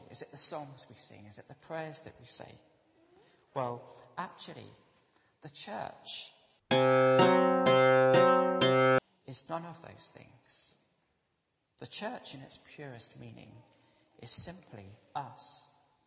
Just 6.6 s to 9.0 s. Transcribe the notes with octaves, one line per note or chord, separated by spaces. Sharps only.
C3 G#5
F#3 C4 A#5
C3 C6
F#3 C4 A#5
C3 C6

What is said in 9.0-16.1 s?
is none of those things. The church, in its purest meaning, is simply us.